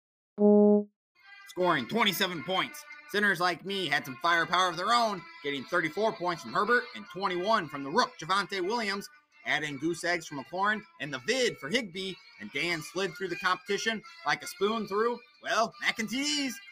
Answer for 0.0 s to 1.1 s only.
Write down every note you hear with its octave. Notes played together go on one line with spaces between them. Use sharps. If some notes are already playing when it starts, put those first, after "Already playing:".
G#3